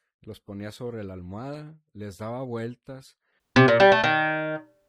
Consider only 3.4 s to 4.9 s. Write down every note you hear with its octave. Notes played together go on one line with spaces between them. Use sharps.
C3
A#2
G3
A3
D#3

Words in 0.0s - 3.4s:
los ponía sobre la almohada, les daba vueltas,